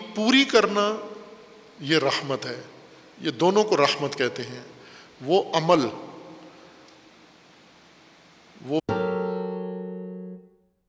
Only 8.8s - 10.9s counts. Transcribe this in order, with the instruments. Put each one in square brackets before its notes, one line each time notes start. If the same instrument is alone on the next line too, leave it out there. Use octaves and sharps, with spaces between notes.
[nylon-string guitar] F#3 G4 A4 A#4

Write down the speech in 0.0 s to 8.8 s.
پوری کرنا یہ رحمت ہے۔ یہ دونوں کو رحمت کہتے ہیں۔ وہ عمل، وہ